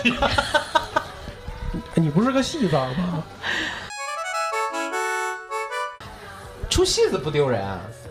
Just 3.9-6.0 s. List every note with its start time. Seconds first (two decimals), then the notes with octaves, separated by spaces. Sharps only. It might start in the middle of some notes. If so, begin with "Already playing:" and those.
Already playing: G#5
3.99 C#5
4.07 D5
4.17 E5
4.24 F#5
4.33 E5 G#5
4.52 A4 C#5
4.72 C#4 E4
4.91 F#4 A4
5.50 A4 C#5
5.70 B4 D5